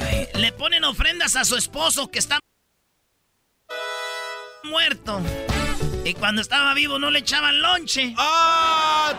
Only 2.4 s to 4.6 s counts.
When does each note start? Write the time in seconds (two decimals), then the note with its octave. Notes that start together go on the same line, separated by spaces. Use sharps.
3.70 G#4 B4 D#5 E5